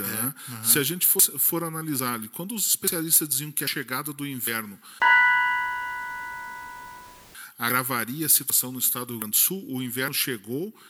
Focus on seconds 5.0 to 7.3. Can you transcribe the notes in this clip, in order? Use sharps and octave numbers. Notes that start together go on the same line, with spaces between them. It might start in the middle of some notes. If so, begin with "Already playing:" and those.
A#5 B5 F#6 G#6 B6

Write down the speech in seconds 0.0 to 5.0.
É. Né? Uhum. Se a gente for, for analisar ali, quando os especialistas diziam que a chegada do inverno